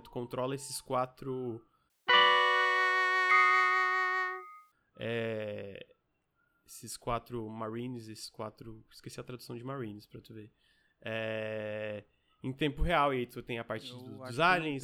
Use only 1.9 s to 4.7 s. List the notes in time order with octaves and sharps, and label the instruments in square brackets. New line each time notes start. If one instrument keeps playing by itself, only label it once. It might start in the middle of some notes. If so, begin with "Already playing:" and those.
[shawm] F#4 [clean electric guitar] B4 D5
[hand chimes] D#6 C7 C#7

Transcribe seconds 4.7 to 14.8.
É... Esses quatro Marines, esses quatro. Esqueci a tradução de Marines pra tu ver. É... Em tempo real, e aí tu tem a parte dos, que não aliens.